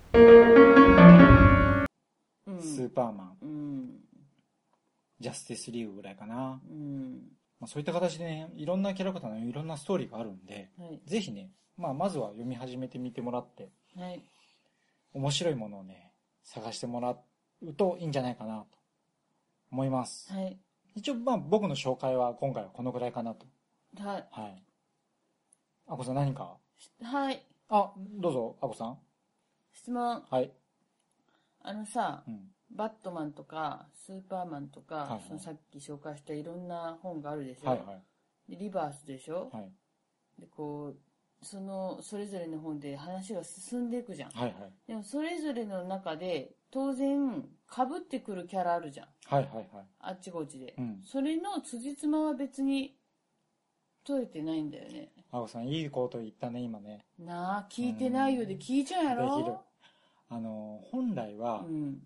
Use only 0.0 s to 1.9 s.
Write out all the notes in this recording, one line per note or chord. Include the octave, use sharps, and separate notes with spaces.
G3 A#3
A#3
A#3
C#4
C#4
G3
F3 D4
E3
C#3 C#4
A#2
G2